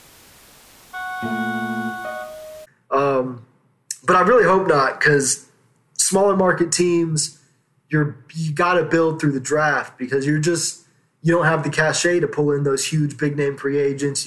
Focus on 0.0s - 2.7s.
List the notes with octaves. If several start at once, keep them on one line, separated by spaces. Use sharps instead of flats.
F#5 C#6
A#2 A3
D#5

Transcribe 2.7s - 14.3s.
Um, but I really hope not because smaller market teams, you're you got to build through the draft because you're just you don't have the cachet to pull in those huge big name free agents.